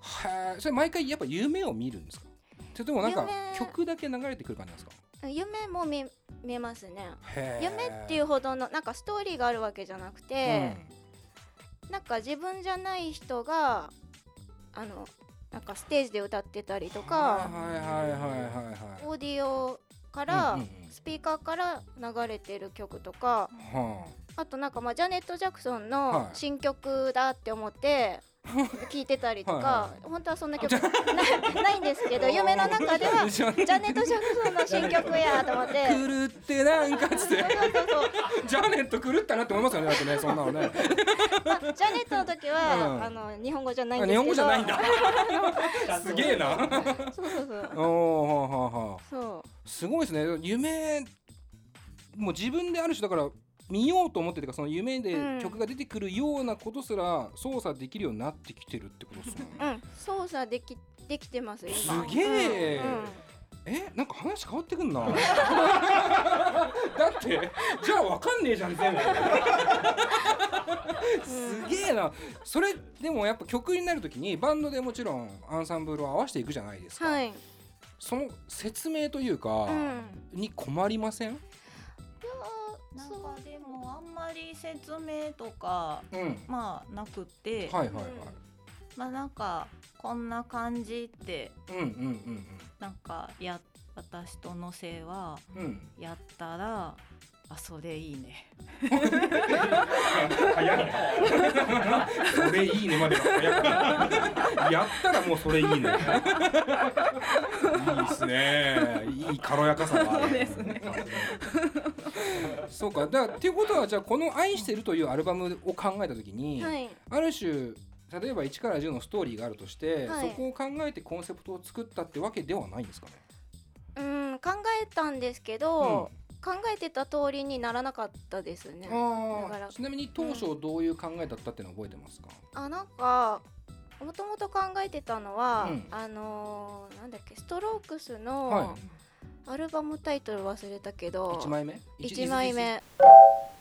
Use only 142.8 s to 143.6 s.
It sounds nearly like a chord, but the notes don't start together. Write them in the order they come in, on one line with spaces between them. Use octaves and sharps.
C#5 G5 E5